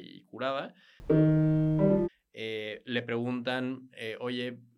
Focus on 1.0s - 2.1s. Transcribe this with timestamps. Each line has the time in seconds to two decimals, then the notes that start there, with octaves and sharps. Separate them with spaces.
1.10 D#3
1.79 G3
1.90 F3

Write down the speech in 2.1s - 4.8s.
Eh, le preguntan, oye,